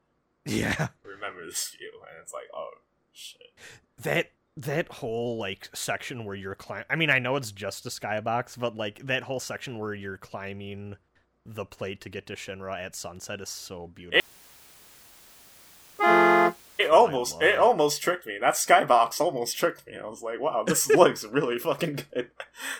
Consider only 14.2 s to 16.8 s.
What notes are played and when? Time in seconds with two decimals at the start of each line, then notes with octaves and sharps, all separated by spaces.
16.00 G#4
16.03 F4
16.06 A3
16.10 F3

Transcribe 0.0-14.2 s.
Yeah. remember this view," and it's like, "Oh shit." that that whole like section where you're climb I mean I know it's just a skybox but like that whole section where you're climbing the plate to get to Shinra at sunset is so beautiful.